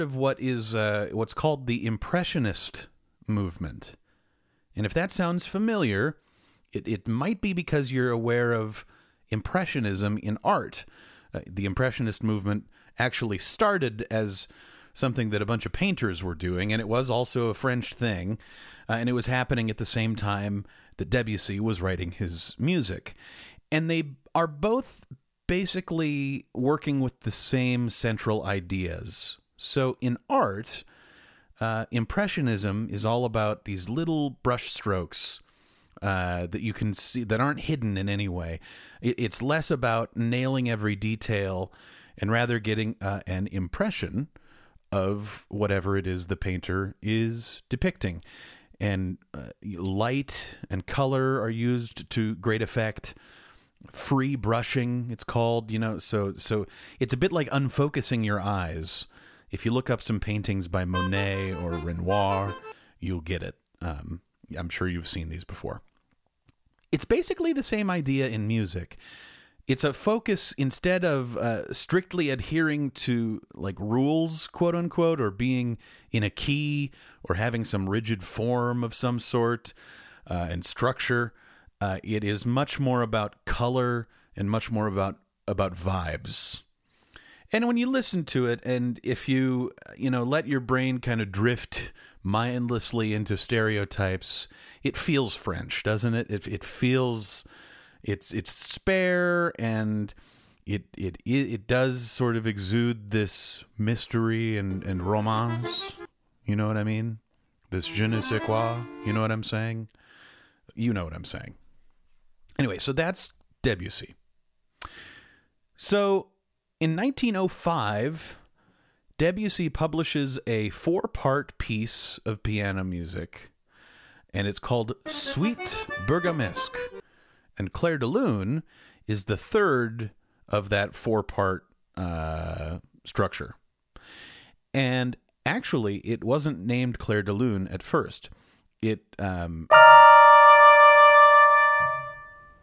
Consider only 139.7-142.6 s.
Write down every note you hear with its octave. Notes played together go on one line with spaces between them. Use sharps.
D5 D#5 A#5 F6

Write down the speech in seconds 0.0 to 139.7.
of what is uh, what's called the Impressionist movement. And if that sounds familiar, it, it might be because you're aware of Impressionism in art. Uh, the Impressionist movement actually started as something that a bunch of painters were doing, and it was also a French thing, uh, and it was happening at the same time that Debussy was writing his music. And they are both basically working with the same central ideas. So in art, uh, Impressionism is all about these little brush strokes uh, that you can see that aren't hidden in any way. It, it's less about nailing every detail and rather getting uh, an impression of whatever it is the painter is depicting. And uh, light and color are used to great effect. Free brushing, it's called, you know. So, so it's a bit like unfocusing your eyes. If you look up some paintings by Monet or Renoir, you'll get it. Um, I'm sure you've seen these before. It's basically the same idea in music. It's a focus instead of uh, strictly adhering to like rules, quote unquote, or being in a key or having some rigid form of some sort uh, and structure. Uh, it is much more about color and much more about about vibes. And when you listen to it, and if you, you know, let your brain kind of drift mindlessly into stereotypes, it feels French, doesn't it? It, it feels, it's it's spare and it, it it does sort of exude this mystery and and romance. You know what I mean? This je ne sais quoi. You know what I'm saying? You know what I'm saying. Anyway, so that's Debussy. So in 1905, Debussy publishes a four part piece of piano music, and it's called Suite Bergamasque. And Clair de Lune is the third of that four part uh, structure. And actually, it wasn't named Clair de Lune at first. It um,